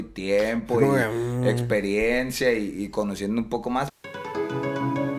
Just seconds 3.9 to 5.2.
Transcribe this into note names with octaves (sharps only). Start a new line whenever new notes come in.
C#5
B4
A4
E4 G#4
C#3 B4
E4 C#5
C#3 B4
D4 C#5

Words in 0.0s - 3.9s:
tiempo y mm. experiencia y, y conociendo un poco más.